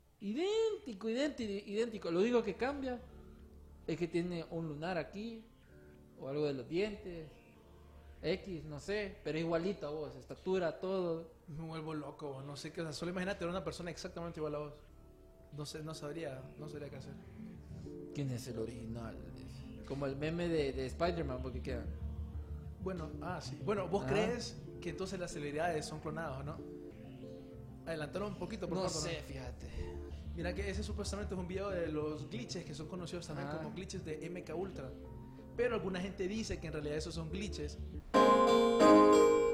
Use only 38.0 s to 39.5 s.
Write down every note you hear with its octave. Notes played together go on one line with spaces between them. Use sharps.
G#3 A#3 C4
A#3
G#3 C4 D#4
A#4